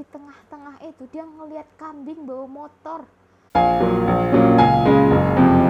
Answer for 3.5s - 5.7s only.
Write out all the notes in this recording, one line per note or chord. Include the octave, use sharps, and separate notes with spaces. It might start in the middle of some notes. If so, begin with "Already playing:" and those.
A#1 F5 G#5
A#2 F#3
A#1
A#2 F#3 A#3 C#4
C#2 F5 G#5
C#3 G#3
F#1
F2 C3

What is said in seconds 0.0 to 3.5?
di tengah-tengah itu dia ngelihat kambing bawa motor.